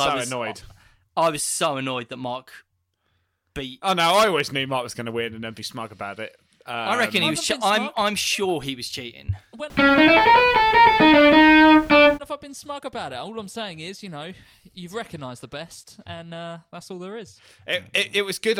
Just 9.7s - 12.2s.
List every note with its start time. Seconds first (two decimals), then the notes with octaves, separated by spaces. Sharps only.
9.79 C#4
9.98 D#4
10.08 E4
10.17 A4
10.27 A#4
10.36 B4
10.56 A4
10.74 A#4
10.87 A4
11.01 D#4
11.14 D4
11.32 D#4
11.91 D4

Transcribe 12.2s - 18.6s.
have I been smug about it? All I'm saying is, you know, you've recognised the best, and uh, that's all there is. It, it, it was good